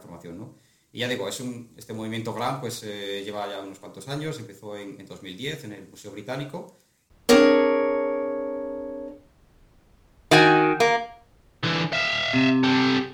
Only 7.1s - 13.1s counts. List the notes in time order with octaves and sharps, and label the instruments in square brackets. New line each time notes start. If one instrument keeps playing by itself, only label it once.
[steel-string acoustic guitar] C4 D4 G#4 A#4 C#5
[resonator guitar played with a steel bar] D#3 F#4 G#5
A#3
[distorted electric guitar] D3 E3
E5 F5
[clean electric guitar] C3
[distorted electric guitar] G4 A4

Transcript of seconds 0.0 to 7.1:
información, ¿no? Y ya digo, es un, este movimiento GLAM pues eh, lleva ya unos cuantos años, empezó en, 2010 en el Museo Británico,